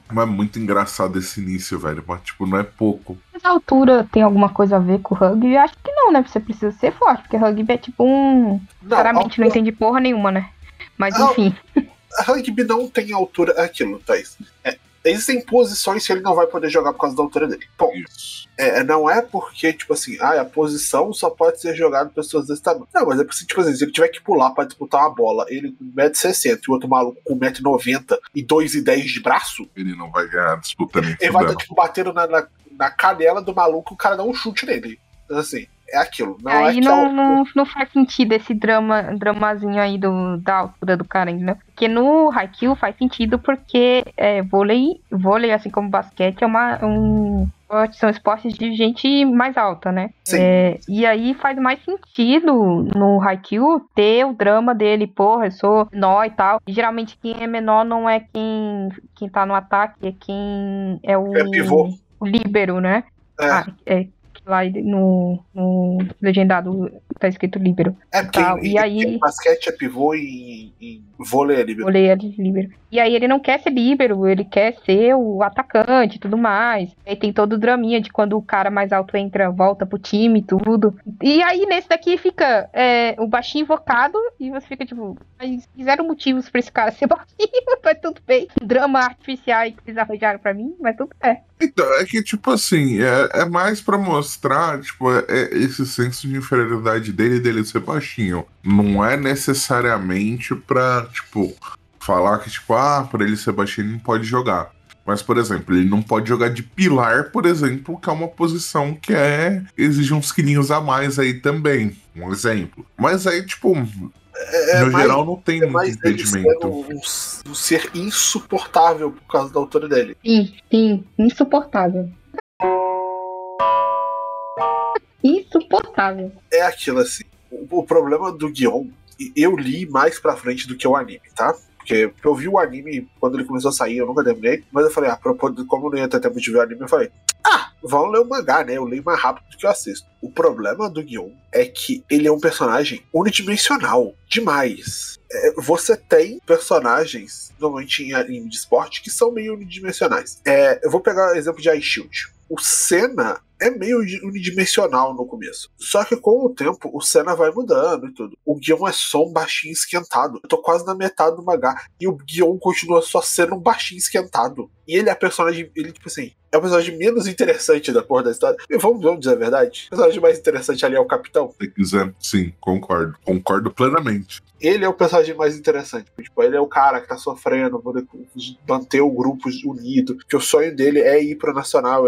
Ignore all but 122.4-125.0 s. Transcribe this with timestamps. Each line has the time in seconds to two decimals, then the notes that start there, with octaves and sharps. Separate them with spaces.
122.60 F#4 C#5 F#5 A#5
123.59 C#5 E5 B5 D6
124.57 A#4 E5 G5 A#5 D6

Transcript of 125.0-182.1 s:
Insuportável. É aquilo assim. O, o problema do Guion, eu li mais pra frente do que o anime, tá? Porque eu vi o anime quando ele começou a sair, eu nunca terminei. Mas eu falei, ah, como não ia ter tempo de ver o anime, eu falei, ah, vamos ler o mangá, né? Eu leio mais rápido do que eu assisto. O problema do Guion é que ele é um personagem unidimensional demais. É, você tem personagens, normalmente em anime de esporte, que são meio unidimensionais. É, eu vou pegar o exemplo de Ice Shield. O Senna é meio unidimensional no começo. Só que com o tempo, o Senna vai mudando e tudo. O Guion é só um baixinho esquentado. Eu tô quase na metade do mangá. E o Guion continua só sendo um baixinho esquentado. E ele é a personagem. Ele, tipo assim, é o personagem menos interessante da porra da história. E vamos, vamos dizer a verdade. O personagem mais interessante ali é o Capitão. Se quiser, sim, concordo. Concordo plenamente. Ele é o personagem mais interessante. Tipo, ele é o cara que tá sofrendo, manter o grupo unido. Que o sonho dele é ir pro Nacional.